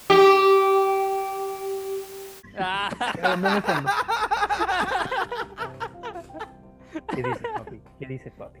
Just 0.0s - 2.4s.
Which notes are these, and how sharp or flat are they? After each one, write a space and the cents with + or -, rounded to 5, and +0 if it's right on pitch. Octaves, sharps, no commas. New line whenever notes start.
G4 -15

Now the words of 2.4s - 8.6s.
Ah. ¿Qué dices, papi? ¿Qué dices, papi?